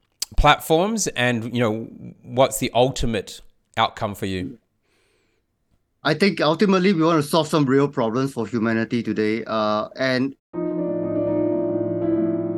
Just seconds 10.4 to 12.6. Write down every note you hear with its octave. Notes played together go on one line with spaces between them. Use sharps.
F3 D#4
F3
D4
A2
A2 D#4
F3 D4
D#4
F3
A2
A2
F3
F3 E4
A2
A2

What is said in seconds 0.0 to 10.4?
platforms, and you know, what's the ultimate outcome for you? I think ultimately we want to solve some real problems for humanity today, uh, and